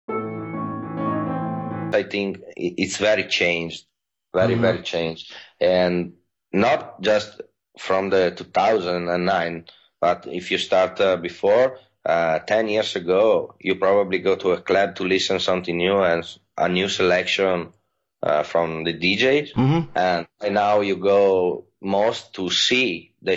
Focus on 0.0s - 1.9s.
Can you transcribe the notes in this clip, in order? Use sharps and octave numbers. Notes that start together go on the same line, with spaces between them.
A2 A4
E3
E3
A2 C#4
A2
E3
A2 C#4
D#4
E3 C#4
E3 C4
A2
A2
E3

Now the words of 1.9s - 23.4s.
I think it's very changed, very, mm-hmm. very changed. And not just from the 2009, but if you start uh, before, uh, 10 years ago, you probably go to a club to listen something new and a new selection uh, from the DJs. Mm-hmm. And now you go most to see the